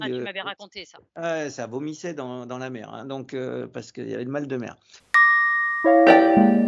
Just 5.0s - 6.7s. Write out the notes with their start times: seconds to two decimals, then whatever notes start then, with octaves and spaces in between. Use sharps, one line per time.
5.14 D6 A#6
5.84 E4 C#5 F5
6.07 G4 D5 G5
6.37 G#3 A#3